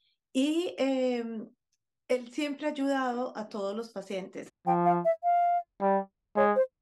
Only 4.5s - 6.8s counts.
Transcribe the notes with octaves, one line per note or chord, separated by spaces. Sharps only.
F3 G5
F5
E5
F5
G3
G#3 C#5
C5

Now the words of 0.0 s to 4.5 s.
y em, él siempre ha ayudado a todos los pacientes.